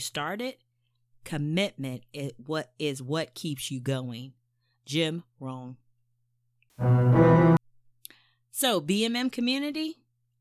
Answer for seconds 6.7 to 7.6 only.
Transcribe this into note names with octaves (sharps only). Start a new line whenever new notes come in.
B2
C3 E3 F3